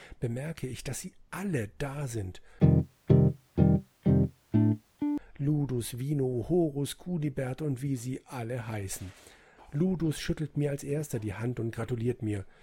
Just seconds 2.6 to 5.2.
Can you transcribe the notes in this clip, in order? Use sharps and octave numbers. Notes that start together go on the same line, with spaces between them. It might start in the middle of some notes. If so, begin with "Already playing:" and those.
F2 C3 D#3 G3
F2 C3 D#3 G3
F2 C3 D#3 G3
F2 C3 D#3 G3
A2 A3 D4
D4